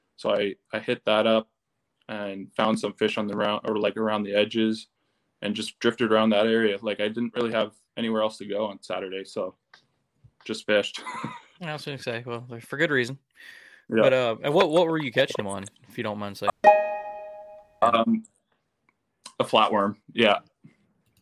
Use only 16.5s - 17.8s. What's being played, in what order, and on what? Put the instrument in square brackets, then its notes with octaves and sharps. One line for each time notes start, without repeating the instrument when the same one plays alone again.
[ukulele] D#5 G#5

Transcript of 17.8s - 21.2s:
um a flatworm yeah